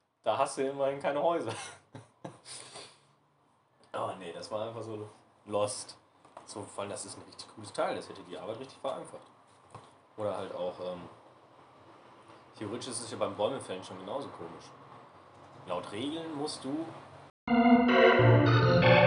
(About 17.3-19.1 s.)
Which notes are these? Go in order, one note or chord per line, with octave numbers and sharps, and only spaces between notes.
A#3 B3 F5
F#4 A#4 C5 E5 F5 B5
A#2 D4
A4 D#6 F#6
B2 F3 F6
C5 D5 F#5 G#5 A5 C#6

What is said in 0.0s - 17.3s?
Da hast du immerhin keine Häuser. Aber nee, das war einfach so lost. So, vor allem, das ist ein richtig cooles Teil, das hätte die Arbeit richtig vereinfacht. Oder halt auch, ähm, theoretisch ist es ja beim Bäumefällen schon genauso komisch. Laut Regeln musst du